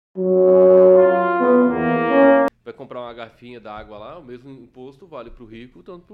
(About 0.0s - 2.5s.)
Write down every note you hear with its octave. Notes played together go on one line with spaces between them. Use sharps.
F#3
F4
B3
E2 A#3
C#4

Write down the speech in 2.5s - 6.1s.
Vai comprar uma garrafinha d'água lá, o mesmo imposto vale para o rico tanto para